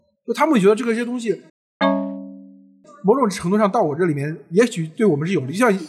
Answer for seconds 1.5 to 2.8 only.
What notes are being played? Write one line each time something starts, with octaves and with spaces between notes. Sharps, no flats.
G3 C#4 C#5 E5 A#5 C#6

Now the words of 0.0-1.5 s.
就他们会觉得这个些东西，